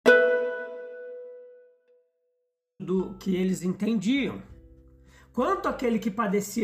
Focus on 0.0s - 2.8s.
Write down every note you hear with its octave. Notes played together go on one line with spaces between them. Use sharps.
B4 E5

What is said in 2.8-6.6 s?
do que eles entendiam. Quanto àquele que padecia